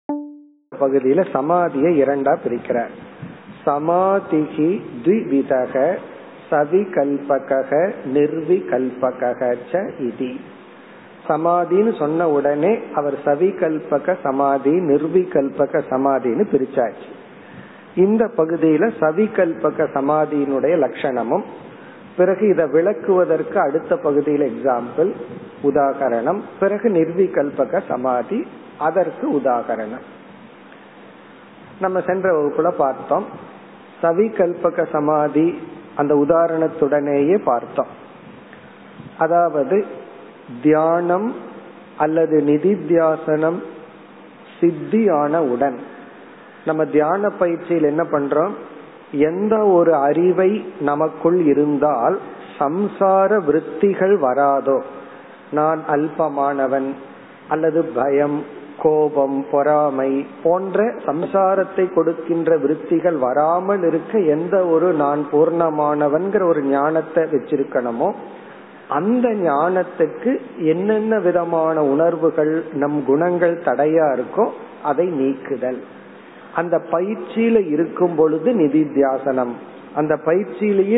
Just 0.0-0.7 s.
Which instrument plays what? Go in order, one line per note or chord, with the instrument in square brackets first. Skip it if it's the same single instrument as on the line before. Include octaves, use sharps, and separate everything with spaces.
[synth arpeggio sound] D4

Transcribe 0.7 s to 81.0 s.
பகுதியில சமாதியை இரண்டா பிரிக்கிறார். சமாதிகி த்விவிதக சவிகல்பக நிர்விகல்பக இதி. சமாதின்னு சொன்ன உடனே அவர் சவிகல்பக சமாதி நிர்விகல்பக சமாதின்னு பிரிச்சாச்சு. இந்த பகுதியில சவிகல்பக சமாதியினுடைய லட்சணமும் பிறகு இதை விளக்குவதற்கு அடுத்த பகுதியில் எக்ஸாம்பிள் உதாகரணம் பிறகு நிர்விகல்பக சமாதி அதற்கு உதாகரணம். நம்ம சென்ற வகுப்புல பார்த்தோம். சவிகல்பக சமாதி அந்த உதாரணத்துடனேயே பார்த்தோம். அதாவது தியானம் அல்லது நிதித்தியாசனம் சித்தியான உடன். நம்ம தியான பயிற்சியில் என்ன பண்றோம்? எந்த ஒரு அறிவை நமக்குள் இருந்தால் சம்சார விருத்திகள் வராதோ நான் அல்பமானவன் அல்லது பயம் கோபம் பொறாமை போன்ற சம்சாரத்தை கொடுக்கின்ற விருத்திகள் வராமல் இருக்க எந்த ஒரு நான் பூர்ணமானவன்கிற ஒரு ஞானத்தை வச்சிருக்கணுமோ அந்த ஞானத்துக்கு என்னென்ன விதமான உணர்வுகள் நம் குணங்கள் தடையா இருக்கோ அதை நீக்குதல். அந்த பயிற்சியில இருக்கும் பொழுது நிதித்தியாசனம் அந்த பயிற்சியிலேயே